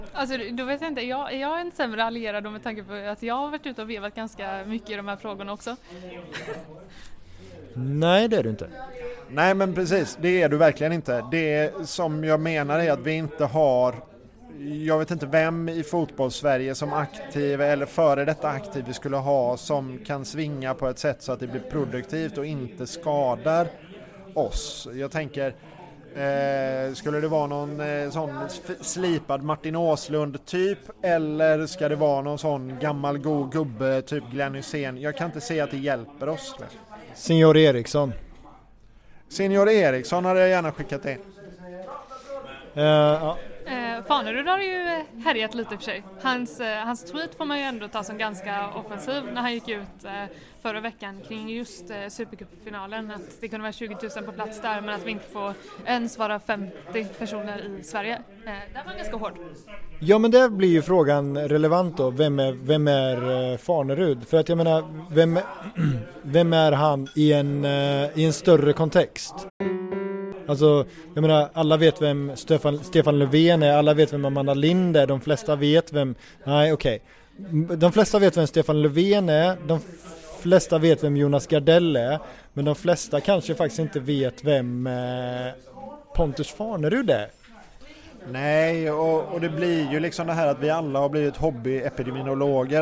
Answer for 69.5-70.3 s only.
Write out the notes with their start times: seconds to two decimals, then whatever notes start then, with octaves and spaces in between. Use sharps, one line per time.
69.60 G3
69.65 F#3
69.92 G3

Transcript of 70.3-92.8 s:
Alltså, jag menar, alla vet vem Stefan, Stefan Löfven är, alla vet vem Amanda Lind är, de flesta vet vem, nej okej. De flesta vet vem Stefan Löfven är, de flesta vet vem Jonas Gardell är, men de flesta kanske faktiskt inte vet vem eh, Pontus Farnerud är. Nej, och, och det blir ju liksom det här att vi alla har blivit hobbyepidemiologer.